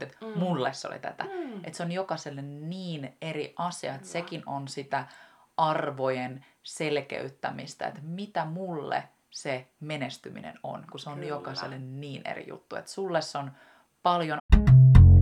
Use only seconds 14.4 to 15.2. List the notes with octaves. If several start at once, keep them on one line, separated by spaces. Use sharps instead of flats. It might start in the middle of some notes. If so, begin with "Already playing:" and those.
G#3
C3
F1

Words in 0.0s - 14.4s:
että mm. mulle se oli tätä, mm. että se on jokaiselle niin eri asia, että Hyvä. sekin on sitä arvojen selkeyttämistä, että mitä mulle se menestyminen on, kun se on Kyllä. jokaiselle niin eri juttu. Että sulle se on paljon